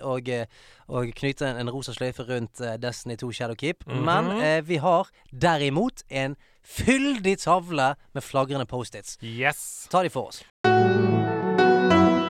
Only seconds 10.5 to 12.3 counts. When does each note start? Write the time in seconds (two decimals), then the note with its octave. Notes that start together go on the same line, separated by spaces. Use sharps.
10.64 A2 F#4
10.80 G3
10.95 A2
11.11 E3
11.27 A4
11.43 F#3
11.58 B3 F#4
11.75 F#3
11.90 F#2 E4
12.07 B3